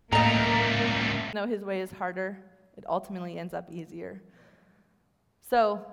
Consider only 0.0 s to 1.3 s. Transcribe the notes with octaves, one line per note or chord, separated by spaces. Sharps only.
C#2 A2 A3 A#3 D#5 A#5